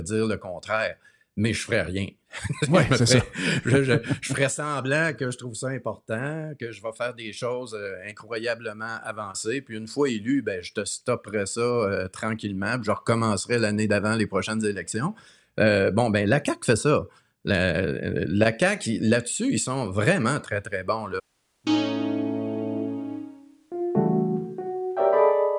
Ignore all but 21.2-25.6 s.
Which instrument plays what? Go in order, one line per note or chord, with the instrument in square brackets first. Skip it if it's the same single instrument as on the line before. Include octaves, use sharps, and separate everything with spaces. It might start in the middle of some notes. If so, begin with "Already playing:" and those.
[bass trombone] A2 [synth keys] C#4 D#4
[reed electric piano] F4
C#3 E3 G3 A3 F#4
F#4
G4 A#4 C#5 D5 E5 G5
G#4 A4 D5 D#5 B5